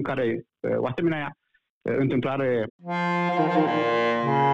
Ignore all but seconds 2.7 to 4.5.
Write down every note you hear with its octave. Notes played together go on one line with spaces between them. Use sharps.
F3
F3
D#3
F3
D#3
A#2
C#3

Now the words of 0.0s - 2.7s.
în care uh, o asemenea uh, întâmplare